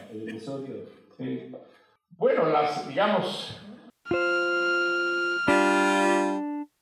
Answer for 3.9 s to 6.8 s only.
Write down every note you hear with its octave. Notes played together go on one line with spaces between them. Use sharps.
F4 C5 F6
G3 D4 F4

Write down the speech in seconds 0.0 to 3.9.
el episodio. Sí. Bueno, las, digamos,